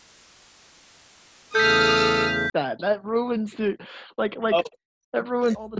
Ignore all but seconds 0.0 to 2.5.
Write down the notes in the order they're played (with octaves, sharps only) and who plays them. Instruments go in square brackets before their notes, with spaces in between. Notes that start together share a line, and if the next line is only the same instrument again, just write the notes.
[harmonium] E2 C#3 A3 [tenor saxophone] A4 [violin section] D#6 F6 [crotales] G6 B6